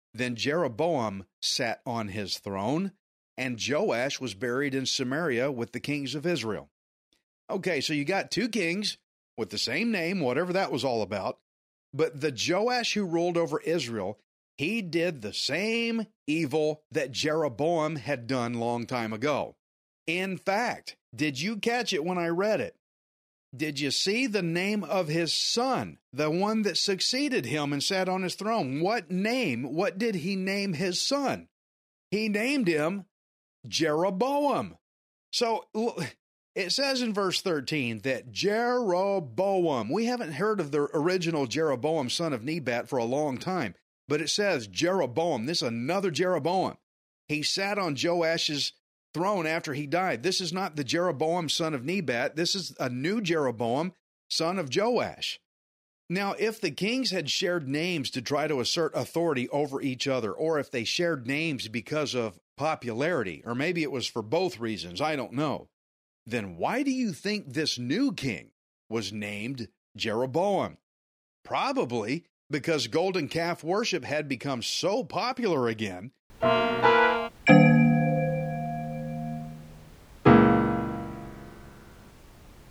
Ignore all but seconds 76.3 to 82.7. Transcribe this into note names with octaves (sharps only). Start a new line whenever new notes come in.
B1 A#3 E5 C6
A#3 E4 A#4 B4 G#5 A5
D#3 A#3 C5 F5 G#6 D7
C#2 A#2 E3 G#4